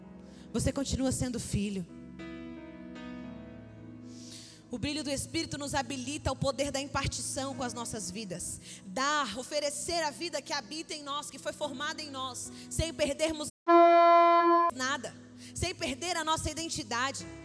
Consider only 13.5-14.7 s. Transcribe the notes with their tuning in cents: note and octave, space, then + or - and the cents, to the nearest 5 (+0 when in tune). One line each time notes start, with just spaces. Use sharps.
F4 -40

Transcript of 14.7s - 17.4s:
nada, sem perder a nossa identidade,